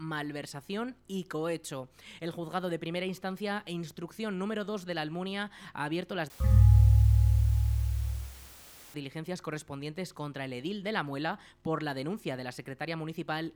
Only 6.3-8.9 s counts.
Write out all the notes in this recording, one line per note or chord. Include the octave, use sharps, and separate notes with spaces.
C2 G#2